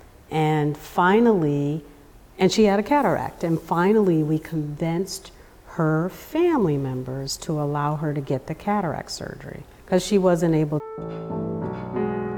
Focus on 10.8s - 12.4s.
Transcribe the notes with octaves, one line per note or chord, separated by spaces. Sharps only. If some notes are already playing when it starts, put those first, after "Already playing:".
Already playing: A4
A1
G2 E3 A3
B1
B2 G#3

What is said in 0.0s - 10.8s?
And finally, and she had a cataract. And finally, we convinced her family members to allow her to get the cataract surgery because she wasn't able